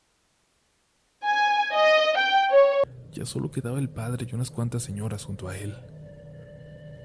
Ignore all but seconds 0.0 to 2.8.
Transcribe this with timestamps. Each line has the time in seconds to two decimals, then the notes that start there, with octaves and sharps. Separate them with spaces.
1.25 G#5
1.73 D#5
2.18 G5
2.50 C#5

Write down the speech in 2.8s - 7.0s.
ya solo quedaba el padre y unas cuantas señoras junto a él.